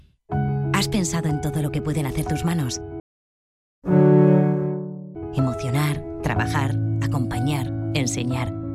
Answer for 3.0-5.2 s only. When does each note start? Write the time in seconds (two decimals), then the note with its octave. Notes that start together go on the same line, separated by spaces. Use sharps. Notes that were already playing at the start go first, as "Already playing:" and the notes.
3.85 D3 F#3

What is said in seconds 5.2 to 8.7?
Emocionar, trabajar, acompañar, enseñar.